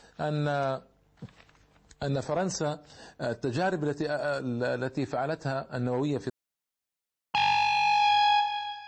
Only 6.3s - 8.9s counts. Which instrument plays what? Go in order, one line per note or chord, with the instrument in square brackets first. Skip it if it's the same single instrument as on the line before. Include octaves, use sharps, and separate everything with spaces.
[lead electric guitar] G5 G#5